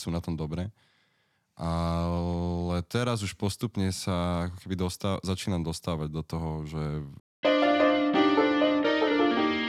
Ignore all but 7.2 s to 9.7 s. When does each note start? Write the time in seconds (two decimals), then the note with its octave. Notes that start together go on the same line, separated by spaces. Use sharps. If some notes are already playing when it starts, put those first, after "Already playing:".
7.45 D4 C5 D#5
7.62 D5 F5
7.80 C5 D#5
8.14 D4 D#4 G4
8.37 A4 C5
8.61 C5 D#5
8.84 D#4 A#4 D5
9.01 A4 C5
9.07 D4 A#4
9.19 F4 A4
9.31 A#3
9.37 D#4 G4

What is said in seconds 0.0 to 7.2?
sú na tom dobre. Ale teraz už postupne sa ako keby dostáv, začínam dostávať do toho, že,